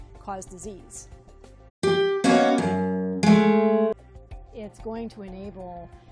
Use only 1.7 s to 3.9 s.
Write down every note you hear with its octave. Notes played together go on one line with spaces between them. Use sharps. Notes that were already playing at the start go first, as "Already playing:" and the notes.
G4
A#3 B3 C#4 F#4 C#5 D#5
F#2
G#3 A3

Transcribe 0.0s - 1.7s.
cause disease.